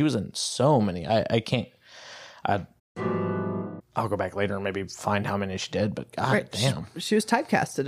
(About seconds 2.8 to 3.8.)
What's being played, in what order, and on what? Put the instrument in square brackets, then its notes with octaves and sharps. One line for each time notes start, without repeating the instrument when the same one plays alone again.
[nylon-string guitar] G#2 B2 E3 F3 G3 A3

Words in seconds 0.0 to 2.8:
was in so many. I I can't. I